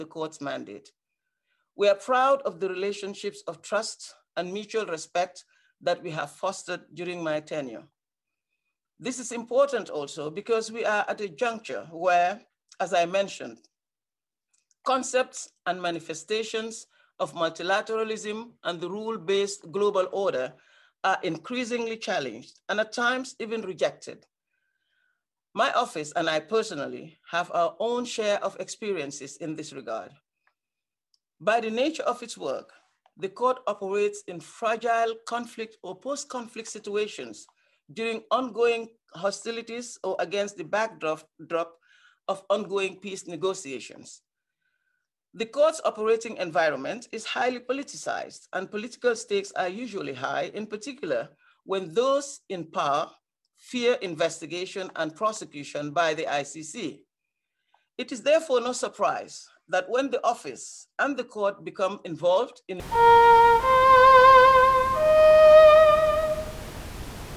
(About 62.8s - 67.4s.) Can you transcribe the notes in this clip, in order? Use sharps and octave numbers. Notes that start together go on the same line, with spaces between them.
A#4
C5
D#5